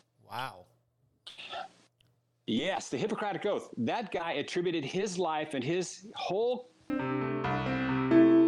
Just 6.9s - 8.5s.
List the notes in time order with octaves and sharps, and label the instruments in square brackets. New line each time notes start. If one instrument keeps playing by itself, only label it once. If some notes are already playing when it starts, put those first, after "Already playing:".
Already playing: [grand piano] C4 [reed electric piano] D4
[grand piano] C3
A3
C2
C4
C3
[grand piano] A3 [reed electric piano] E4